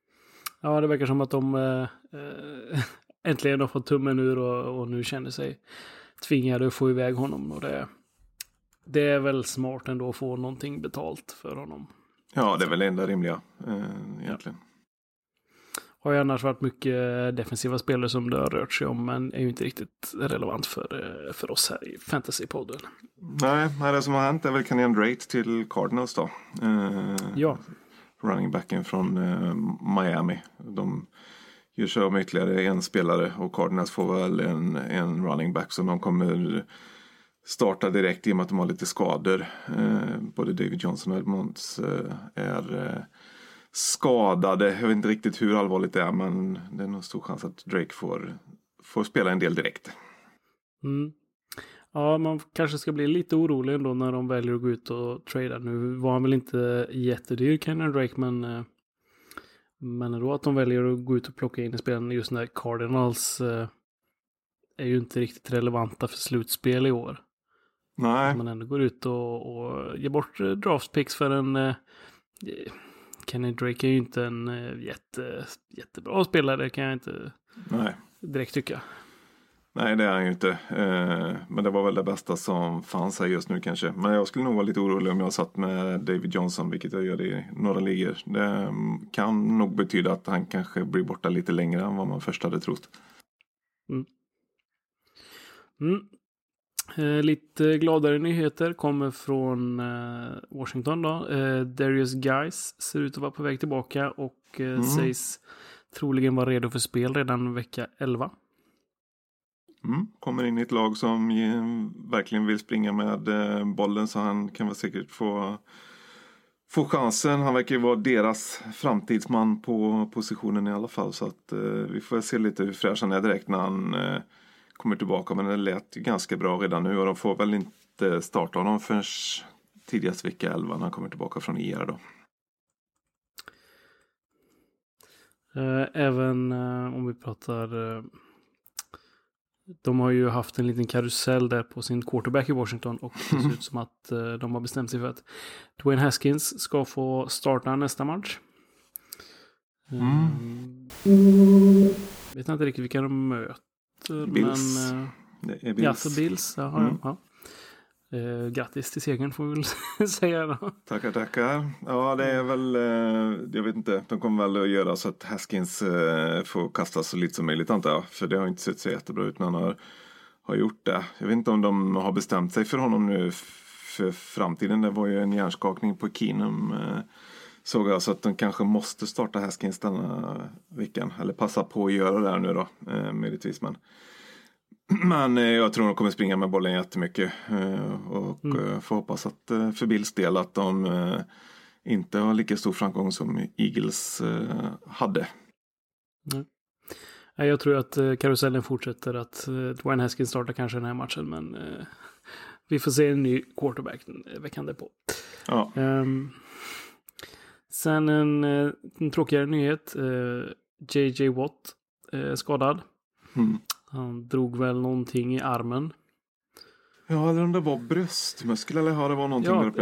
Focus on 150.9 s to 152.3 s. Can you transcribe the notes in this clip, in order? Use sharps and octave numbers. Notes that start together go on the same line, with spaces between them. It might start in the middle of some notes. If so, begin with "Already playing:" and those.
G3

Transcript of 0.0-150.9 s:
Ja, det verkar som att de eh, eh, äntligen har fått tummen ur och, och nu känner sig tvingade att få iväg honom. Och det, det är väl smart ändå att få någonting betalt för honom. Ja, det är väl det enda rimliga eh, egentligen. Har ju annars varit mycket defensiva spelare som det har rört sig om, men är ju inte riktigt relevant för, eh, för oss här i Fantasypodden. Nej, nej, det som har hänt är väl Kenyan Drake till Cardinals då. Eh, Ja, running backen från eh, Miami. De gör sig av med ytterligare en spelare och Cardinals får väl en, en running back som de kommer starta direkt i och med att de har lite skador. Eh, både David Johnson och Edmonds eh, är eh, skadade. Jag vet inte riktigt hur allvarligt det är men det är nog stor chans att Drake får, får spela en del direkt. mm. ja, man kanske ska bli lite orolig ändå när de väljer att gå ut och trada. Nu var han väl inte jättedyr, Kenyon Drake, men eh, men ändå att de väljer att gå ut och plocka in i spelen just när Cardinals eh, är ju inte riktigt relevanta för slutspel i år. Nej, man ändå går ut och, och ger bort eh, draftpicks för en... Eh, Kenny Drake är ju inte en eh, jätte, jättebra spelare kan jag inte nej. direkt tycka. Nej, det är han ju inte. Eh, men det var väl det bästa som fanns här just nu kanske. Men jag skulle nog vara lite orolig om jag satt med David Johnson, vilket jag gör i några ligor. Det mm, kan nog betyda att han kanske blir borta lite längre än vad man först hade trott. Mm. Eh, lite gladare nyheter kommer från eh, Washington då. Eh, Darius Guys ser ut att vara på väg tillbaka och eh, Mm. sägs troligen vara redo för spel redan vecka 11. Mm. Kommer in i ett lag som verkligen vill springa med eh, bollen så han kan väl säkert få Få chansen. Han verkar ju vara deras framtidsman på positionen i alla fall. Så att eh, vi får se lite hur fräsch han är direkt när han kommer tillbaka. Men det lät ganska bra redan nu och de får väl inte starta honom förrän tidigast vecka 11 när han kommer tillbaka från IR då. Eh, även eh, om vi pratar... Eh, de har ju haft en liten karusell där på sin quarterback i Washington och det ser ut som att de har bestämt sig för att Dwayne Haskins ska få starta nästa match. Mm.